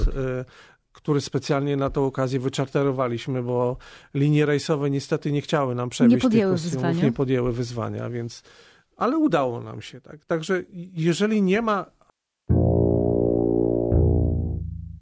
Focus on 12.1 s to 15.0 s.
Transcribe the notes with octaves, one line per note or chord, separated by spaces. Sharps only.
A#1 F2 B2 A3
A1 E2 D3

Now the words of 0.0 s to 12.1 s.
samolot e, który specjalnie na tą okazję wyczarterowaliśmy, bo linie rejsowe niestety nie chciały nam przewieźć nie tych kostiumów, wyzwania. nie podjęły wyzwania, więc ale udało nam się. Tak? Także jeżeli nie ma